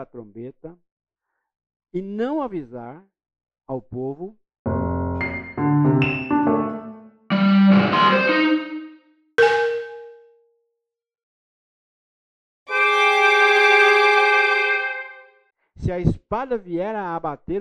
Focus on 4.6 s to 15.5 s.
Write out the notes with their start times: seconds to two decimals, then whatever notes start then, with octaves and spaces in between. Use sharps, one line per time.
4.66 F1
5.21 C7
5.58 D3
5.85 C3
6.02 E7
6.31 D4
6.47 A3
7.32 G3
7.71 D#2 G#2
7.92 G3 C6
8.12 C5
8.29 D#4
9.38 A#4 G#5
12.71 G4 G#4 C5 D6